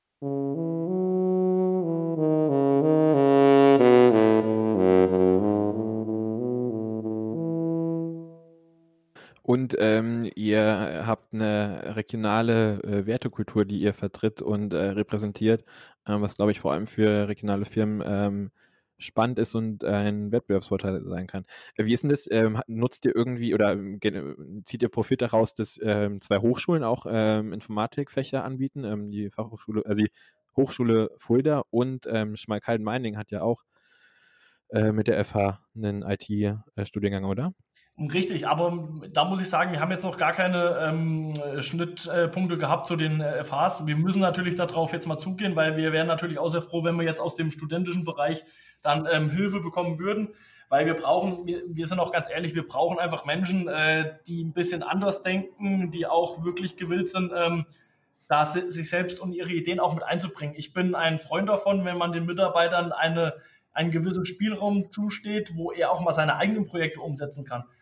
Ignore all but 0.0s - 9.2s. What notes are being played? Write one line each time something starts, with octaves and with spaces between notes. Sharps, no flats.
C#3
E3
F#3
E3
D#3
C#3
D#3
C#3
B2
A2
A2
F#2
F#2
G#2
A2
A2
B2
A2
A2
E3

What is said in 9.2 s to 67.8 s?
und ähm, ihr habt eine regionale äh, Wertekultur, die ihr vertritt und äh, repräsentiert, äh, was glaube ich vor allem für regionale Firmen ähm, spannend ist und ein Wettbewerbsvorteil sein kann. Äh, wie ist denn das? Ähm, nutzt ihr irgendwie oder ähm, zieht ihr Profit daraus, dass ähm, zwei Hochschulen auch ähm, Informatikfächer anbieten? Ähm, die Fachhochschule, also die Hochschule Fulda und ähm, Schmalkalden-Meining hat ja auch äh, mit der FH einen IT-Studiengang, oder? Richtig, aber da muss ich sagen, wir haben jetzt noch gar keine ähm, Schnittpunkte gehabt zu den äh, FHs. Wir müssen natürlich darauf jetzt mal zugehen, weil wir wären natürlich auch sehr froh, wenn wir jetzt aus dem studentischen Bereich dann ähm, Hilfe bekommen würden, weil wir brauchen, wir, wir sind auch ganz ehrlich, wir brauchen einfach Menschen, äh, die ein bisschen anders denken, die auch wirklich gewillt sind, ähm, da sich selbst und ihre Ideen auch mit einzubringen. Ich bin ein Freund davon, wenn man den Mitarbeitern eine einen gewissen Spielraum zusteht, wo er auch mal seine eigenen Projekte umsetzen kann.